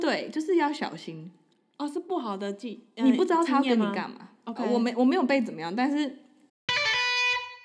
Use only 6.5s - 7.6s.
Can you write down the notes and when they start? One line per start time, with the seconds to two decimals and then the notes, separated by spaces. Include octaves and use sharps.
6.69 B4
6.77 D5
6.85 A4
6.93 B4